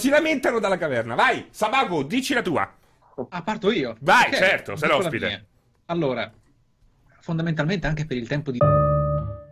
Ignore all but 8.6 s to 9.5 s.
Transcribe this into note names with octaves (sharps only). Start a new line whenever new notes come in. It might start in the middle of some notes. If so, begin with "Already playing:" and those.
D2 G#2 D3 D5 D#6